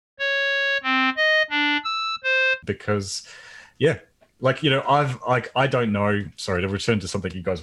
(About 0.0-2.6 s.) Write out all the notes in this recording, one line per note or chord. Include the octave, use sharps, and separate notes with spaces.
C#5
C4
D#5
D4
E6
C5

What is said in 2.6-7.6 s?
because yeah, like you know i've like i don't know sorry to return to something you guys